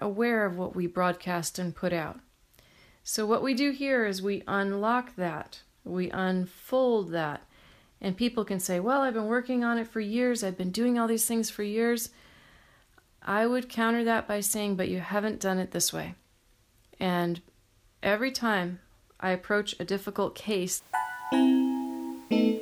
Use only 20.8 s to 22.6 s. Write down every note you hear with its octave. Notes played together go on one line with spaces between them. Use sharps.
F#5 G#5 A5 B5 F#6
C4 E4 G#5 A#5
A3 B3 D#4 A4